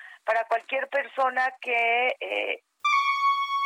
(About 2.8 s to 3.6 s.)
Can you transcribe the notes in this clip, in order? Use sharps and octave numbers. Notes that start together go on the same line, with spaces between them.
D6
C#6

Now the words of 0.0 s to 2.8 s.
para cualquier persona que eh,